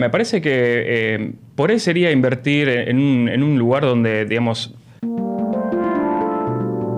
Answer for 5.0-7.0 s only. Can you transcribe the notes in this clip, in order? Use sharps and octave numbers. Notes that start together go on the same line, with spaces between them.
A#3
G3
A3
C5
F4
E4
D4
A4
B2
G3
A#2